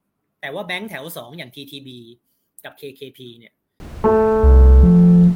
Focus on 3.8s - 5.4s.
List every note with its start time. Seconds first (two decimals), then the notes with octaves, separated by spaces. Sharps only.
4.04 A3
4.43 C2
4.83 F3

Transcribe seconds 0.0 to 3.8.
แต่ว่าแบงก์แถวสองอย่าง TTB กับ KKP เนี่ย